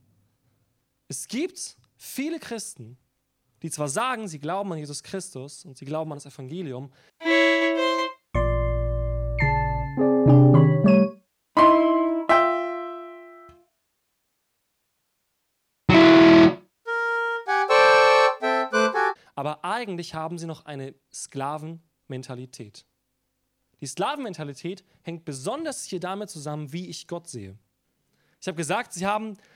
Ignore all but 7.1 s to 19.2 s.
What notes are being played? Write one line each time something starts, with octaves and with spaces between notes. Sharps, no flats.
E4 C#5
C5 C6
A1 A#2 D5 C6
C#3 A5 C7
C4 G#4 D5
C3 D4 G4
D#3 C#5 B5
G3 A3 C#5 D#7
D#4 E4 B5 C6
F4 E5 G5
F#3 E4
A#4
G4 F#5 G#5
A4 C5 D5 G5 C#6 E6
C4 A4 E5 G5
A3 B4 C5 D6 F#6
F#4 G4 A4 G#5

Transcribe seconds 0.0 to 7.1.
Es gibt viele Christen, die zwar sagen, sie glauben an Jesus Christus und sie glauben an das Evangelium,